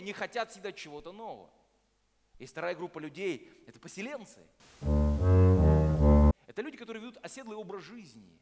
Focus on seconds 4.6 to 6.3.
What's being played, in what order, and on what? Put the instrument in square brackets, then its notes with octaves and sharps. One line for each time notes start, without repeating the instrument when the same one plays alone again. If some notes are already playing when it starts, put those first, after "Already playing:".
[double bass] D2
F#2
D#2
D2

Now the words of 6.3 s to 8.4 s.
Это люди, которые ведут оседлый образ жизни.